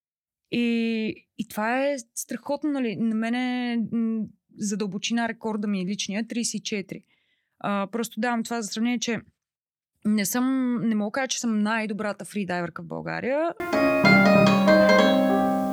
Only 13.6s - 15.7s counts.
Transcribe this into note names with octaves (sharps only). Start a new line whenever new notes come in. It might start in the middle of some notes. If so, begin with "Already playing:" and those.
Already playing: F4
C#4 D#5
G3 F5
D#5
G3
C#5
D#4 C5
C5
C4 C#5
G4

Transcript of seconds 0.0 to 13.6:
И, и това е страхотно, нали? На мене за дълбочина рекорда ми е личния 34. А, просто давам това за сравнение, че не съм, не мога да кажа, че съм най-добрата фридайверка в България.